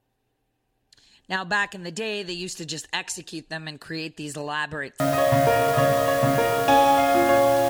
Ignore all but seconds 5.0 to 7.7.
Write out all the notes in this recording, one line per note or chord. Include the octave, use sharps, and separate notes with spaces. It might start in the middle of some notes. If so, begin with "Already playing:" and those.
Already playing: C#3 D#5
D#5
C#5
C#3
A#4
D#5
C#3 C#5
D#5
C#5
C#3
A#4
C#4 G#5
F5
A#2
C#5